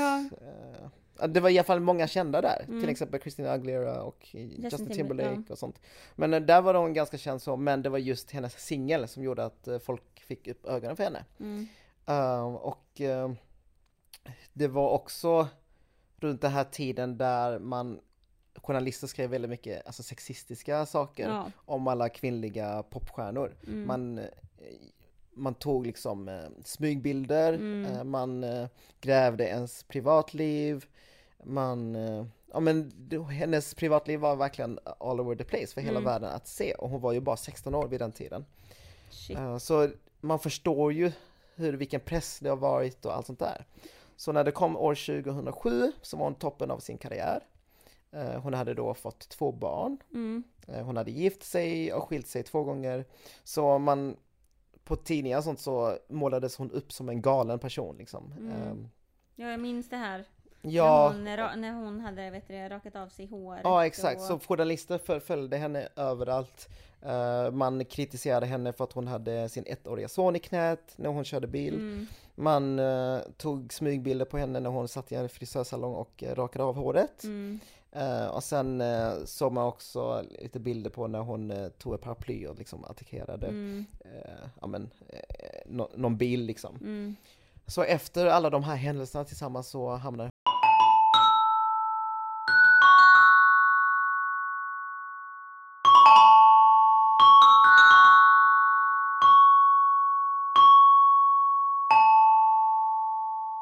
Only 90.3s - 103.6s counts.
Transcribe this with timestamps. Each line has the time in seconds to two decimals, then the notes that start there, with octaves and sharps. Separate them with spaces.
90.47 B5
90.63 A5
90.80 B5
91.14 E6
92.48 F#6
92.64 F#6
92.82 C#6
92.98 F#6
93.15 E6
95.85 C#6
95.95 B5
96.06 A5
96.16 B5
97.20 C#6
97.42 E6
97.64 F#6
97.78 E6
97.91 C#6
98.04 E6
99.22 C#6
100.56 C#6
101.91 A5